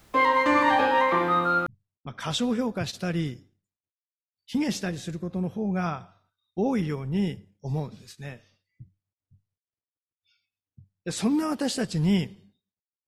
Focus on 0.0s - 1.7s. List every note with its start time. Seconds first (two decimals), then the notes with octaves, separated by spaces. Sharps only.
0.14 C4 C6
0.25 A#5
0.35 C6
0.46 D4
0.54 D6
0.63 A#5
0.70 G5
0.78 C4 G#5
0.90 A#5
1.01 C6
1.12 F3 D6
1.28 D#6
1.45 F6